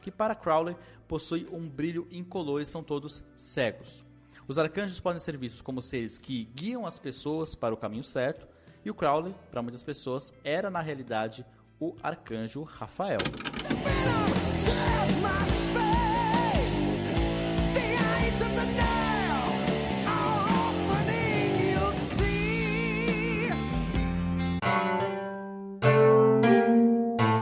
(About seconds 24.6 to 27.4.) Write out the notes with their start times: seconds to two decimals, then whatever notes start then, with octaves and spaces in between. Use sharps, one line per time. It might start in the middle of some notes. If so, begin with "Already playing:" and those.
24.62 G2 F#3
25.00 G3
25.82 C3 A3 D4
26.43 A#3 G4
27.19 A2 A3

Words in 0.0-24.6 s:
que para Crowley possuem um brilho incolor e são todos cegos. Os arcanjos podem ser vistos como seres que guiam as pessoas para o caminho certo, e o Crowley, para muitas pessoas, era na realidade o arcanjo Rafael.